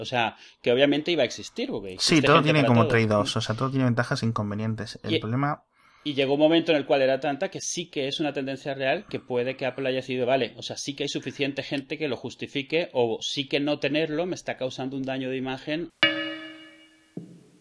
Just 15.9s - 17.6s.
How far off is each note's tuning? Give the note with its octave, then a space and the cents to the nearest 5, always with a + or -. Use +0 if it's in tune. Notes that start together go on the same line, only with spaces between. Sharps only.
D#4 +30 D5 -45